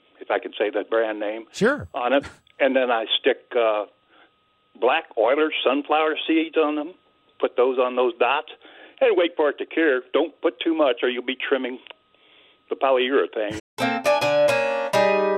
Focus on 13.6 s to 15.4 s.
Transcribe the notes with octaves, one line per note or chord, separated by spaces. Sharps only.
A#3 C4 A4
A3 D4 G#5
D3 D4 G#5
A#3 C#4 D4
G3 D#4 G#4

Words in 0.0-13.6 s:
if I can say that brand name, Sure. on it, and then I stick uh, black Oilers sunflower seeds on them. Put those on those dots, and wait for it to cure. Don't put too much, or you'll be trimming the polyurethane